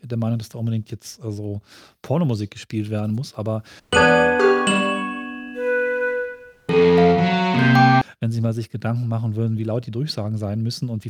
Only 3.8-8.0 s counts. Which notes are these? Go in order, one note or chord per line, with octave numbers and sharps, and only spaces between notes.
E2 B3 D4 G#6 D#7 F#7
G4 C#6 F6
G3 E7 F#7
B4
F2 A4
F5
F#3
C3 A#3 G6
G5 D6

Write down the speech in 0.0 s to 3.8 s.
der Meinung, dass da unbedingt jetzt also Pornomusik gespielt werden muss. Aber